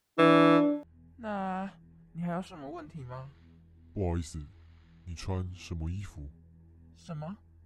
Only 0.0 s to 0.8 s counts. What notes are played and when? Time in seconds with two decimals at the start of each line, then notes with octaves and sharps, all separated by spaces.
0.19 E3 D4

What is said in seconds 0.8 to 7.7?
那你还有什么问题吗？不好意思，你穿什么衣服？什么？